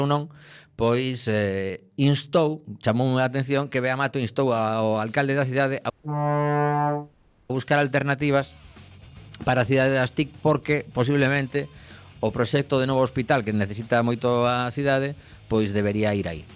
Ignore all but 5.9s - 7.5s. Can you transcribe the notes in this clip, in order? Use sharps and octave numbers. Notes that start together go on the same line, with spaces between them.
D3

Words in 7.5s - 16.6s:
buscar alternativas para a cidade das TIC porque posiblemente o proxecto de novo hospital que necesita moito a cidade pois debería ir aí.